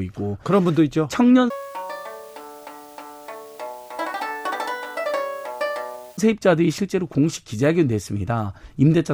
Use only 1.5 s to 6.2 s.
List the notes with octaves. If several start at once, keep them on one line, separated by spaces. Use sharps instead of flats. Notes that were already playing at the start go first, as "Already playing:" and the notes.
Already playing: C#5
F#3
D5
A3
D3
D3
D3
A3
B2
B2
E4
F#4
G4
D3 A4
F#4
B3 G4
A4
B4
D3
E5
D5
G3 C#5
B2
D5
B2